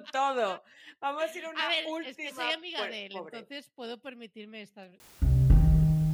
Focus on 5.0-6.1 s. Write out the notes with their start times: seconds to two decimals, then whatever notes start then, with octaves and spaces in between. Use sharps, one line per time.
5.22 C2
5.50 D#3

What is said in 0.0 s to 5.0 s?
todo. Vamos a ir a una A ver, última. es que soy amiga pues, de él, pobre. entonces puedo permitirme estas,